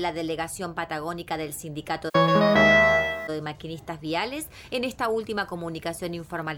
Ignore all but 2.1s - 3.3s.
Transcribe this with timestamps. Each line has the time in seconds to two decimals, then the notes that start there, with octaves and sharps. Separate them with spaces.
2.14 E3 C#5
2.28 C#5
2.35 G#3
2.41 D#5
2.55 D#2 E5